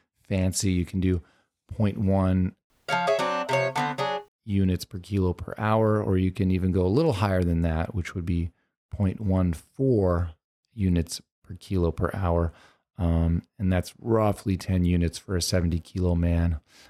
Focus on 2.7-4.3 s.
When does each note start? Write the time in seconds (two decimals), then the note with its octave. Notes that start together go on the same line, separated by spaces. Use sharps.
2.89 F3 A3 C#5 F5
3.07 G#4 C#5 E5
3.19 F#3 C4 D4
3.49 C3 F3 C#5
3.76 D3 B3 C4
3.98 F#3 D4 G#4